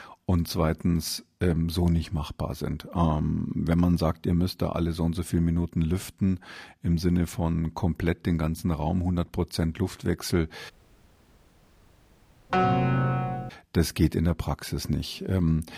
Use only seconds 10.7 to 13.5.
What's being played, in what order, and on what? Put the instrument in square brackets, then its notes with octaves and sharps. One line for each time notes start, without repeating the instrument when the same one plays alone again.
[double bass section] F1 A#2 C4 [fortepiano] F#3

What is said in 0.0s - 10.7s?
und zweitens ähm, so nicht machbar sind. Ähm, wenn man sagt, ihr müsst da alle so und so viele Minuten lüften, im Sinne von komplett den ganzen Raum, 100 Prozent Luftwechsel,